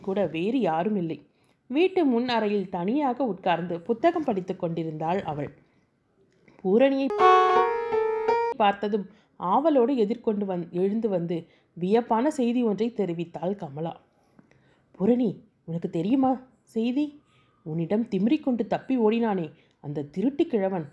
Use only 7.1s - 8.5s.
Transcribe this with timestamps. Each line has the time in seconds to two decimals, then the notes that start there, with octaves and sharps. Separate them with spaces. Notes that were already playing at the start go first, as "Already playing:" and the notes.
Already playing: G#4
7.20 F#4 A4
7.56 A#4
7.92 A4
8.28 A#4